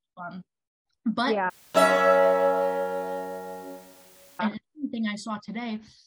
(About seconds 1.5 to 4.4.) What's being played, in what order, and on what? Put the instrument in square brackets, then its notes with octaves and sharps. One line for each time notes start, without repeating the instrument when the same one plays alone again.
[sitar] F#2 C#4 E5